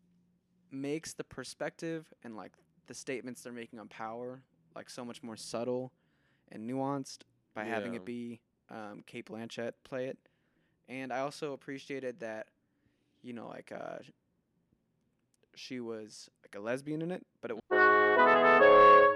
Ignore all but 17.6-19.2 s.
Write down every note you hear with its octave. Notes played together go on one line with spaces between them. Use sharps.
G#2 F#4
E3 G#3 B3 B4
A4
G#4
A4
G#2 C#5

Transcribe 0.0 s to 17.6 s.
makes the perspective and like the statements they're making on power like so much more subtle and nuanced by having it be um, Cate Blanchett play it, and I also appreciated that, you know, like uh, she was like a lesbian in it, but it Mhm.